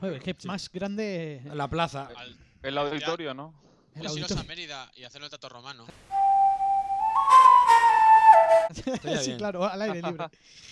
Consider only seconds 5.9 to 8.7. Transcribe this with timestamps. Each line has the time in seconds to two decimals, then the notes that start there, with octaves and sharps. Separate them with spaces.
6.11 G5
7.00 A5
7.16 C#6
7.29 C6
7.45 B5
7.67 A#5
7.89 A5
8.34 E5
8.49 E5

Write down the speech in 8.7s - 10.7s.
Sí, bien. claro, al aire libre.